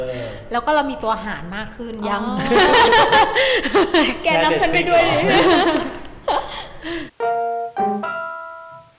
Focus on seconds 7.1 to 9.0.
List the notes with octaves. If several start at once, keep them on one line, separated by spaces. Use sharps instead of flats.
A#4 F5
G#3 G4 G5
E5 B5 E6 F6